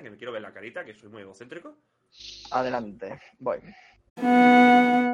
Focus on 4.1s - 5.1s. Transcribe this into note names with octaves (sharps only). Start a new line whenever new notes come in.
B3 F#5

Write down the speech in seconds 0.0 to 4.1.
Que me quiero ver la carita, que soy muy egocéntrico. Adelante, voy.